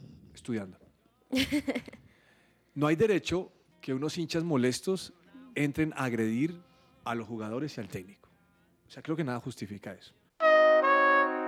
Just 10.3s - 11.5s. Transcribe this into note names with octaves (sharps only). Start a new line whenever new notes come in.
C4 D#4 F#4 D#5
C#5